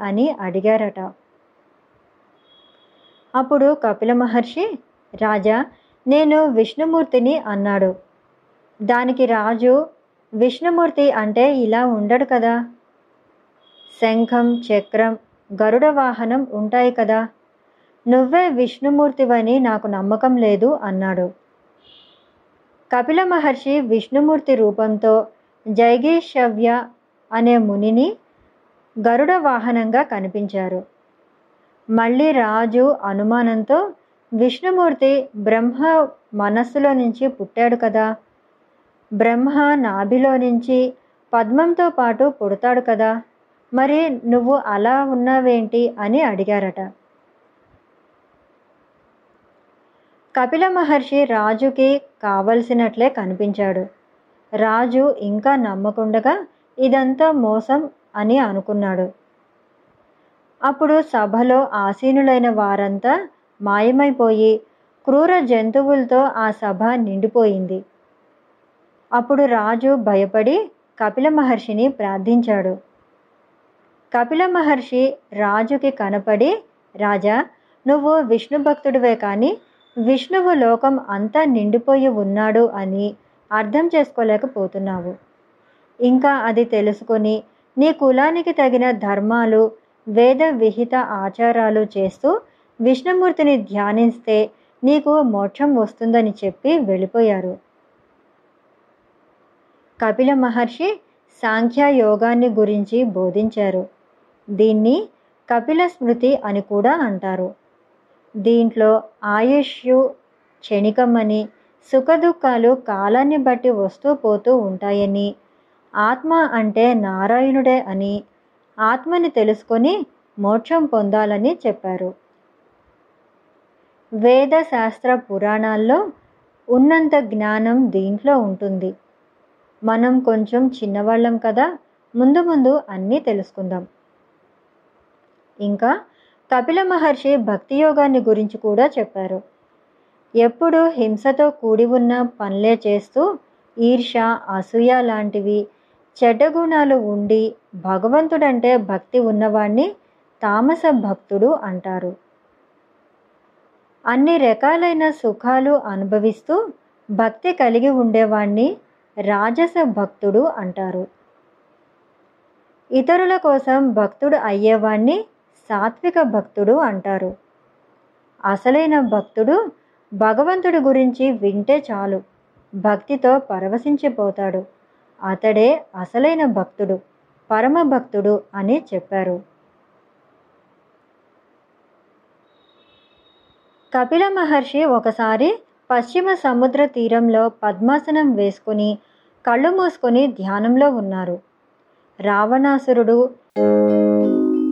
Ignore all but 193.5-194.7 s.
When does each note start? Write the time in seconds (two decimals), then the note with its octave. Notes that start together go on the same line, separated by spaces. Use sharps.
193.56 G#3 D#4 G#4 C5 D#5
193.88 G#3 D#4 G#4 C5 D#5
194.21 C4 D#4 F#4
194.54 C4 D#4